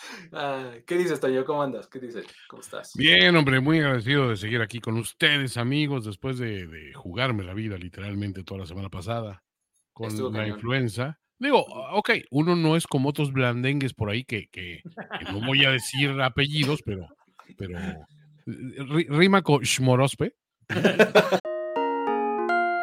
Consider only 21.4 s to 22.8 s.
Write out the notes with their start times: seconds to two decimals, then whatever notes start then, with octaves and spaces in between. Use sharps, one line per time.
21.45 F4 D#5
21.76 C#4 A#4 A#5
22.07 A#3 G#4 G#5
22.39 F4
22.49 F5 F6